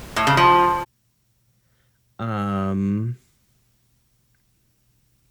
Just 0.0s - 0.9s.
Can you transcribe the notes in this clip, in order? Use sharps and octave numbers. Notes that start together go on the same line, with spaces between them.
A2
C#3
F3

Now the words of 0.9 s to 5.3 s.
Um.